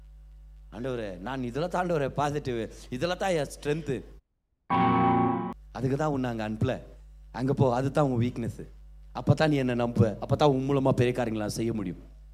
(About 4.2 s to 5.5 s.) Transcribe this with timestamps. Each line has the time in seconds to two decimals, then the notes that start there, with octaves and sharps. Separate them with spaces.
4.70 F2 A#2 F#3 G5 B5 C#6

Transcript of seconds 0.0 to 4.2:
ஆண்டவரே நான் இதில் தான் ஆண்டவரே பாசிட்டிவ் இதில் தான் என் ஸ்ட்ரென்த்து